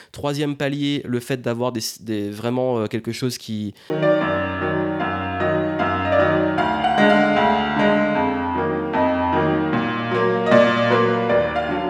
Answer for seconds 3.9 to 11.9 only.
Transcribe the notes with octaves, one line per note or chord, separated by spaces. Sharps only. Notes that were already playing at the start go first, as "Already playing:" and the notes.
Already playing: D#3 F#3
D5
F#2
D#3 F#3
F#2 F5
D#3 F#3 D#5
F#2 F5
D#5
D5
D#3 F#3 D#5
D2 F5
F#5
D3 G#3
F5
D2
D3 G#3
F2
D#3 F#3 A#3
F2 D#5
D#3 F#3 A#3
A#2
F#3 A#3
D#5
A#2 D5
F#3 A#3 B4
D#2 D5
F5
D3 F#3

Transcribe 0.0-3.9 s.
Troisième palier, le fait d'avoir des, vraiment euh, quelque chose qui,